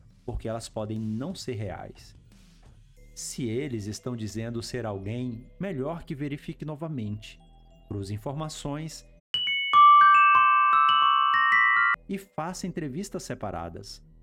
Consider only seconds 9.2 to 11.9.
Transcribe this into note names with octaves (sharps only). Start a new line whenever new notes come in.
F#7
C#7
D6
G6
E7
C6
E6
F#7
C#6
A#6
B6
F6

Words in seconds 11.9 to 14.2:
e faça entrevistas separadas